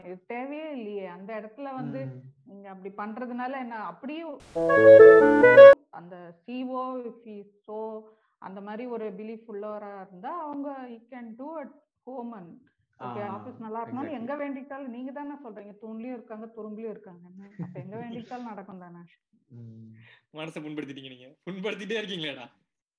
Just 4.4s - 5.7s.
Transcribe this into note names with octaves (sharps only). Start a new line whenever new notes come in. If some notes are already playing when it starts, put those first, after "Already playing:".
E3
C#5
A2
C#5
E3 A4
A2 D4
B2 B4
C#5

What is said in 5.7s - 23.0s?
அந்த சிஓ சோ அந்த மாதிரி ஒரு பிலீஃப் உள்ளவரா இருந்தா அவங்க you can do at home and okay office நல்லா exactly. எங்க வேண்டிட்டாலும் நீங்க தானே சொல்றீங்க தூண்லயும் இருக்காங்க துரும்புலயும் இருக்காங்க அப்ப எங்க வேண்டிட்டாலும் நடக்கும் தானே. மனசை புண்படுத்திட்டீங்க நீங்க. புண்படுத்திட்டே இருக்கீங்களேடா.